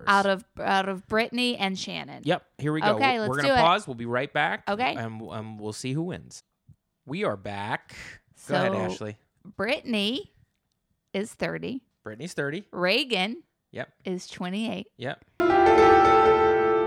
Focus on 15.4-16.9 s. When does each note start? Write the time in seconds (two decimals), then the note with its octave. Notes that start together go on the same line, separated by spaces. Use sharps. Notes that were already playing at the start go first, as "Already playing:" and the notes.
Already playing: E4 F4
15.50 G4
15.66 A4
15.78 A4
15.82 G4
16.05 A4
16.25 A4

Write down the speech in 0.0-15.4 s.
Out of out of Brittany and Shannon. Yep, here we go. Okay, We're- let's We're gonna it. pause. We'll be right back. Okay. and um, we'll see who wins. We are back. Go ahead, Ashley. Brittany is 30. Brittany's thirty. Reagan Yep, is 28. yep.